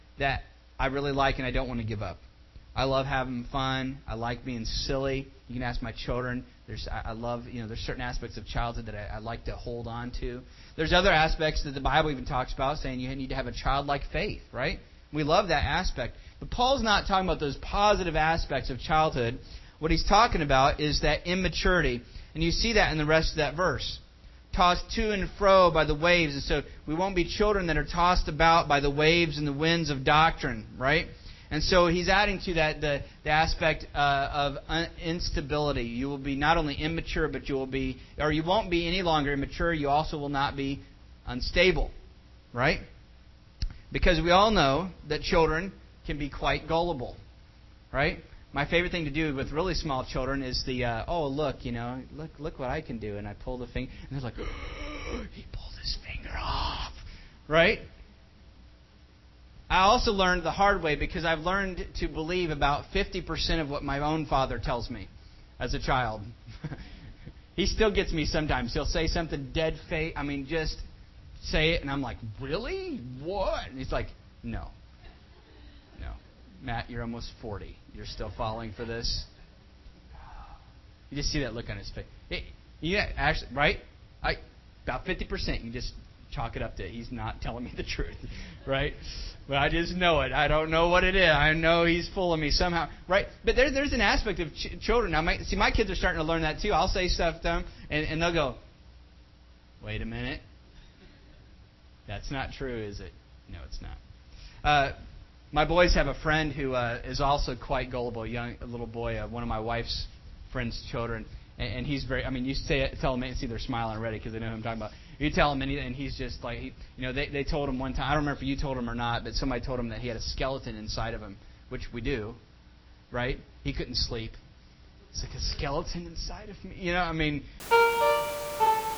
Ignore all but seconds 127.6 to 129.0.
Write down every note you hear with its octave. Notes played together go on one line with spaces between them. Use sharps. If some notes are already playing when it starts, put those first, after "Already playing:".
A#4
D5
A4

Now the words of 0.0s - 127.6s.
that I really like and I don't want to give up. I love having fun. I like being silly. You can ask my children. There's, I, love, you know, there's certain aspects of childhood that I, I like to hold on to. There's other aspects that the Bible even talks about, saying you need to have a childlike faith, right? We love that aspect. But Paul's not talking about those positive aspects of childhood. What he's talking about is that immaturity. And you see that in the rest of that verse. Tossed to and fro by the waves. And so we won't be children that are tossed about by the waves and the winds of doctrine, right? And so he's adding to that the, the aspect uh, of un- instability. You will be not only immature, but you will be, or you won't be any longer immature. You also will not be unstable, right? Because we all know that children can be quite gullible, right? My favorite thing to do with really small children is the, uh, oh look, you know, look look what I can do, and I pull the finger, and they're like, he pulled his finger off, right? I also learned the hard way because I've learned to believe about 50% of what my own father tells me as a child. he still gets me sometimes. He'll say something dead fake. I mean, just say it, and I'm like, really? What? And he's like, no. Matt, you're almost 40. You're still falling for this? You just see that look on his face. It, yeah, actually, right? I, about 50%. You just chalk it up to he's not telling me the truth, right? But I just know it. I don't know what it is. I know he's fooling me somehow, right? But there, there's an aspect of ch- children. Now, my, see, my kids are starting to learn that too. I'll say stuff to them, and, and they'll go, "Wait a minute, that's not true, is it?" No, it's not. Uh, my boys have a friend who uh, is also quite gullible, young a little boy, uh, one of my wife's friends' children, and, and he's very. I mean, you say tell them, and see they're smiling already because they know who I'm talking about. You tell him, he, and he's just like, he, you know, they, they told him one time, I don't remember if you told him or not, but somebody told him that he had a skeleton inside of him, which we do, right? He couldn't sleep. It's like a skeleton inside of me. You know, I mean,